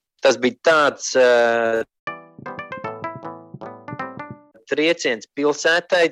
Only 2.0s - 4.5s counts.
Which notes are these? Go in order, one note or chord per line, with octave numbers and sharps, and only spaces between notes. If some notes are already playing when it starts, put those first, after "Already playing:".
E3 G3 B3 D5
E3 G3 B3 C5
D5
C5
A2 E3 B3 A4
E4
A2 E3 B3
A2 G3 B3
D4
A2 G3 B3 C4
D4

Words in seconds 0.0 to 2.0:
tas bija tāds uh,